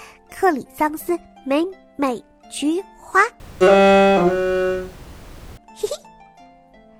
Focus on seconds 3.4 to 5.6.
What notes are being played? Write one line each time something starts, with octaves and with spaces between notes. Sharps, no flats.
F#3
G3
F3
F#3